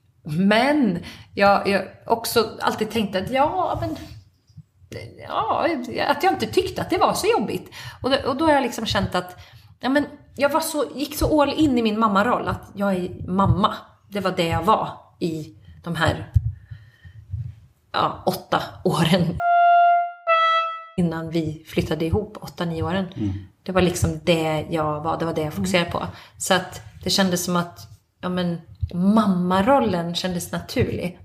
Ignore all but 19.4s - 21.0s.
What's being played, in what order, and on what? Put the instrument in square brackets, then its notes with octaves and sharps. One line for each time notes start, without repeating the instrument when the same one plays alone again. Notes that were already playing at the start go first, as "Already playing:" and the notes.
Already playing: [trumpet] F5
E5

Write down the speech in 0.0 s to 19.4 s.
men jag jag också alltid tänkte att ja, men ja, att jag inte tyckte att det var så jobbigt. Och då, och då har jag liksom känt att ja, men jag var så, gick så all in i min mammaroll att jag är mamma. Det var det jag var i de här ja, åtta åren